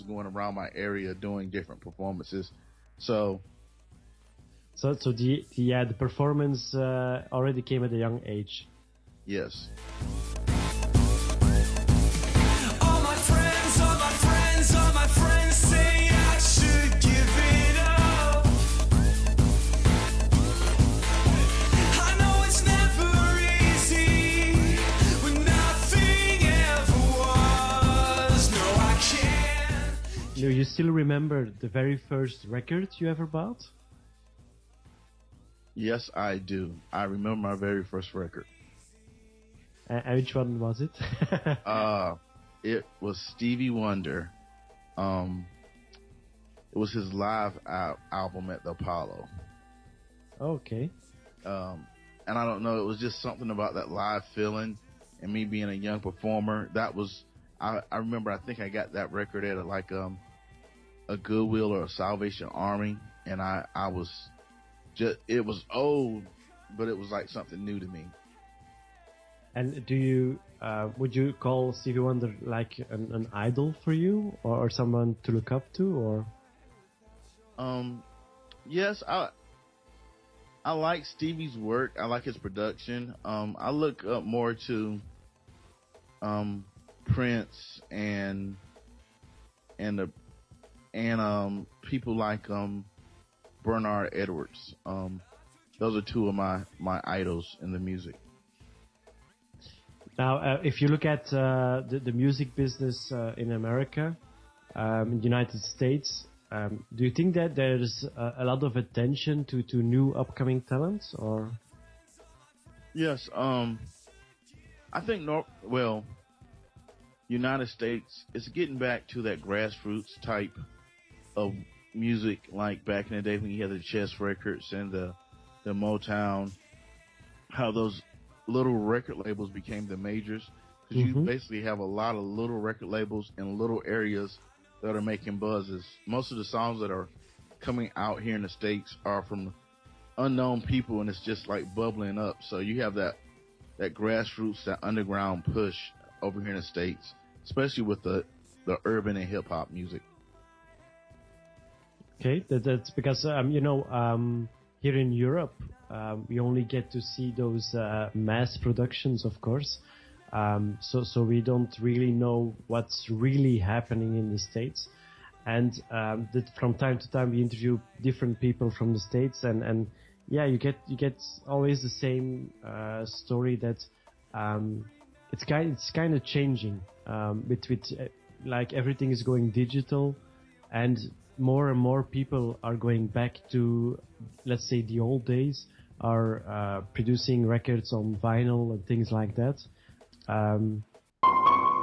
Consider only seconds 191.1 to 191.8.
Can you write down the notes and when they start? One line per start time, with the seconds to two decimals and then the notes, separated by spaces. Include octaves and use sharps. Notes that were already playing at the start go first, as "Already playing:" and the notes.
191.23 C6
191.46 C#6